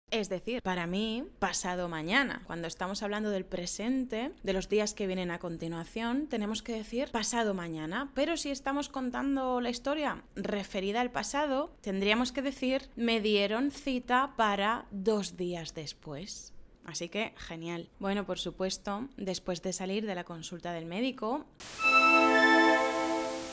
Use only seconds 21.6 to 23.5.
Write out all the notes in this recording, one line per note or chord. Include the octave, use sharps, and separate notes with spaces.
C4 E4 A4 E6
A6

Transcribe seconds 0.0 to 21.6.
Es decir, para mí, pasado mañana. Cuando estamos hablando del presente, de los días que vienen a continuación, tenemos que decir pasado mañana. Pero si estamos contando la historia referida al pasado, tendríamos que decir me dieron cita para dos días después. Así que genial. Bueno, por supuesto, después de salir de la consulta del médico,